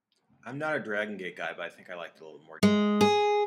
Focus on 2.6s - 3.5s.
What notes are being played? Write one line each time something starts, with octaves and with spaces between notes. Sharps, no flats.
G#3
G#4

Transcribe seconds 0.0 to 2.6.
I'm not a Dragon Gate guy, but I think I liked it a little more